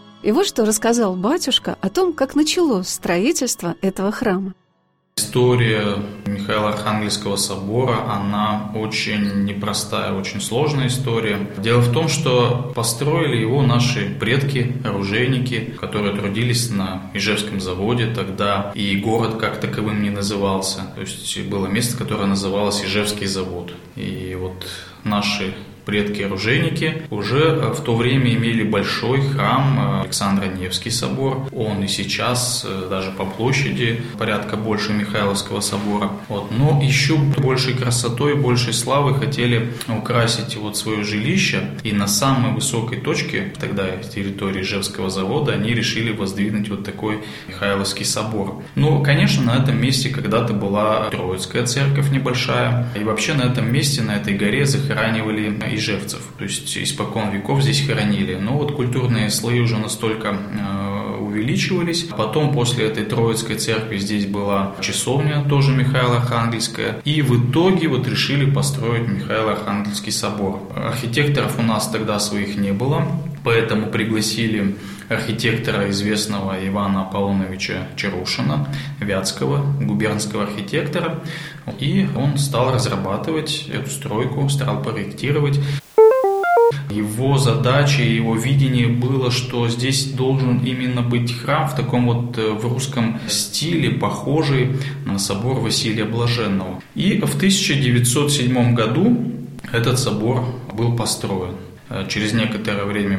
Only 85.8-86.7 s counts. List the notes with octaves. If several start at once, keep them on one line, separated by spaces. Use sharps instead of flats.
A4
C5
G4
F5
A#4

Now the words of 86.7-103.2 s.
Его задача, его видение было, что здесь должен именно быть храм в таком вот э, в русском стиле, похожий на собор Василия Блаженного. И в 1907 году этот собор был построен. Э, через некоторое время